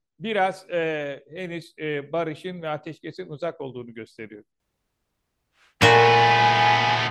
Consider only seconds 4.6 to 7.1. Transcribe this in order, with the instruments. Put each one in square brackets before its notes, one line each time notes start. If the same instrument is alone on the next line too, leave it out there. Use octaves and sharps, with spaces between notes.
[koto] A#2 F#4 [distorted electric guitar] A3 B3 [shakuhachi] G#5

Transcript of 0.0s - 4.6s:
biraz e, henüz e, barışın ve ateşkesin uzak olduğunu gösteriyor.